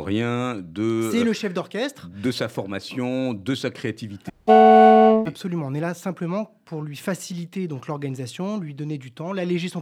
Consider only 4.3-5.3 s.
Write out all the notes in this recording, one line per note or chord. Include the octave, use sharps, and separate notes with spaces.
A3 F#5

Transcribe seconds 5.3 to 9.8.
Absolument. On est là simplement pour lui faciliter donc l'organisation, lui donner du temps, l'alléger son